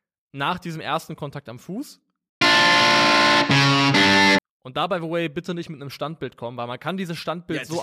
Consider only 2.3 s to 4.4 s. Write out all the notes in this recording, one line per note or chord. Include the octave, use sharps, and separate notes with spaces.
D4 F4
C#3
G2 D4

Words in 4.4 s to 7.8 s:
und dabei, Way, bitte nicht mit einem Standbild kommen, weil man kann dieses Standbild so